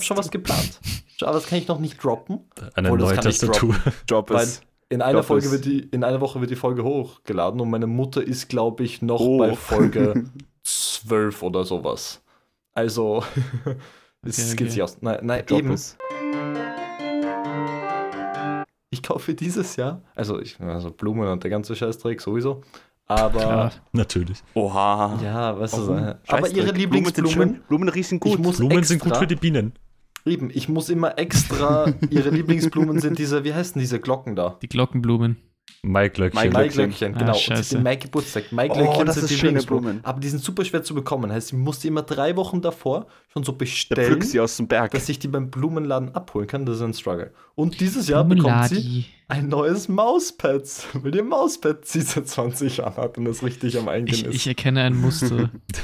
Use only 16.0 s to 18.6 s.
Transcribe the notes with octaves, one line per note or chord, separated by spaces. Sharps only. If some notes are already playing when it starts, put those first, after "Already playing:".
Already playing: C5
D4
D3
A#3
F4
D4
G2 A#4
D3
A#4
D4
G4
F3
G2 G4
D3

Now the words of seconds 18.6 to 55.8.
Ich kaufe dieses Jahr, also, ich, also Blumen und der ganze Scheißdreck sowieso. Aber, Klar. Natürlich. Oha. ja, weißt du, Warum? so, aber ihre Blumen, Lieblingsblumen, schön. Blumen riechen gut. Blumen extra, sind gut für die Bienen. eben, ich muss immer extra, ihre Lieblingsblumen sind diese, wie heißen diese Glocken da? Die Glockenblumen. Maiglöckchen. Maiglöckchen. Ah, genau. und sie scheiße. sind Mai Geburtstag. Oh, Maiglöckchen das sind ist die schöne. Blumen. Aber die sind super schwer zu bekommen. Heißt, ich musste immer drei Wochen davor schon so bestellen, pflückt sie aus dem Berg. dass ich die beim Blumenladen abholen kann. Das ist ein Struggle. Und dieses Jahr bekommt sie. Ein neues Mauspad, weil ihr Mauspad sie seit 20 Jahren hat und das richtig am Eingehen Ich, ist. ich erkenne ein Muster.